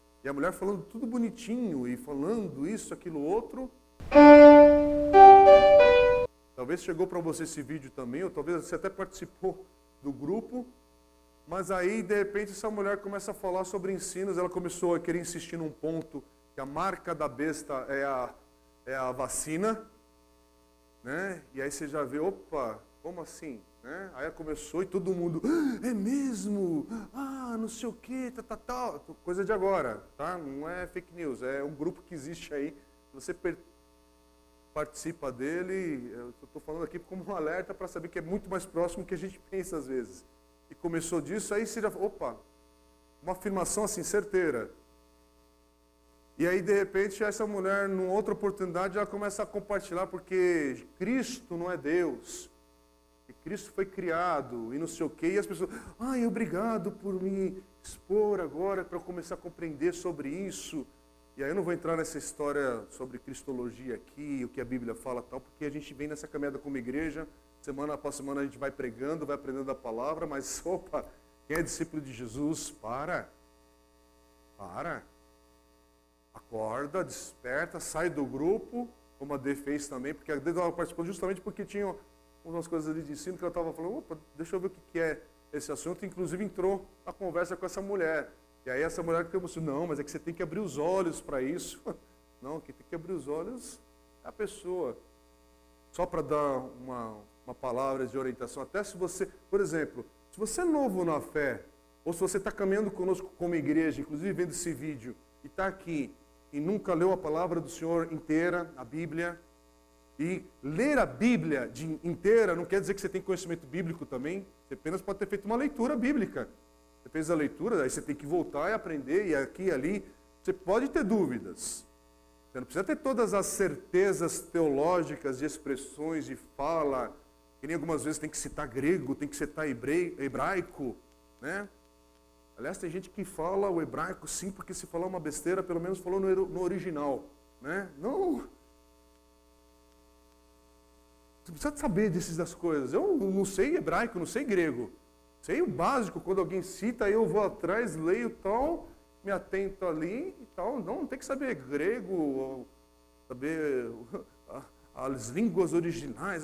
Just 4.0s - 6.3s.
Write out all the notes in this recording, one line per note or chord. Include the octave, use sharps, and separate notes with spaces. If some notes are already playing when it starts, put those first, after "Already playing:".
D4
G4
D5
B4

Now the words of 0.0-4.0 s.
e a mulher falando tudo bonitinho, e falando isso, aquilo, outro.